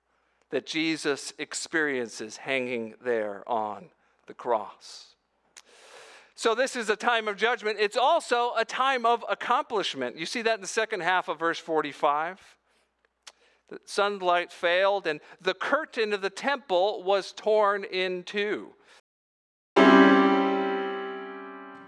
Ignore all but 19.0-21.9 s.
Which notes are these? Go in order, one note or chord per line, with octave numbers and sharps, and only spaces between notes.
G3 C4 C#4 E4 G4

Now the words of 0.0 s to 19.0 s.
that Jesus experiences hanging there on the cross. So, this is a time of judgment. It's also a time of accomplishment. You see that in the second half of verse 45. The sunlight failed, and the curtain of the temple was torn in two.